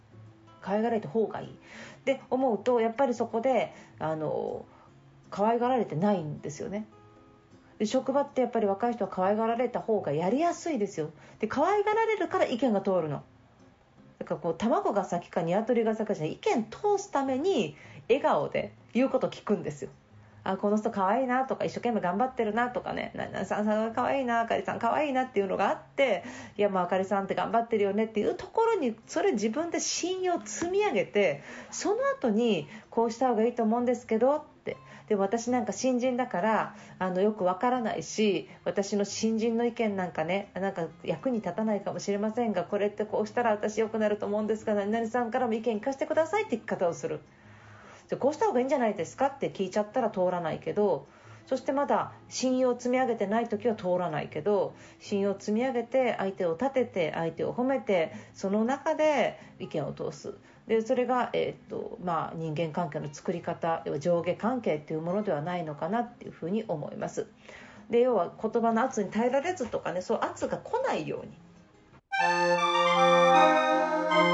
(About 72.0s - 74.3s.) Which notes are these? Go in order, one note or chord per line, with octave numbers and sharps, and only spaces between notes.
G5
F3 A5
F3 D6
A#5
C6
C4 D6
D#4 D#6
D#6
F3
F3 C6